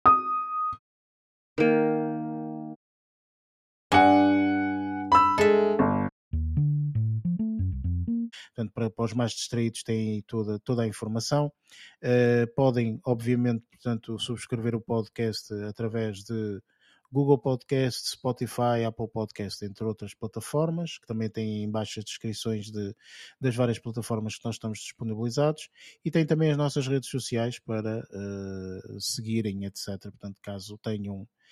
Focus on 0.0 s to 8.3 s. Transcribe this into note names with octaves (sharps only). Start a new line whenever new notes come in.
D#6
D#3 A#3
G2 F#5 G#5
B5 E6
G#3 A4 E5
G1
D#2
D3
A2
F3
A3
F#2
C2
F2
A#3